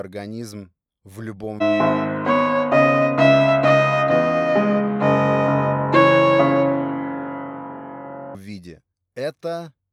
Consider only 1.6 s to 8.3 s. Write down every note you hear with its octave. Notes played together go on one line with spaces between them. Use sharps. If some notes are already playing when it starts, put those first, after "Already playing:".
Already playing: G#2 E5
G#1
B3 C#5
C#3 D#5
C#2 E5
C#2 D#5
E2 D#5
G#3
F#1 D#5
F#1
E3 C#5
C#3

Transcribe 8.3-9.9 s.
виде. Это